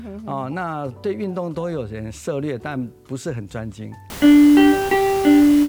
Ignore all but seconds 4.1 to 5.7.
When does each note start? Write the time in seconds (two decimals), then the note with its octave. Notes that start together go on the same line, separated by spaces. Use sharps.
4.22 D4
4.57 G4
4.91 G4
5.25 D4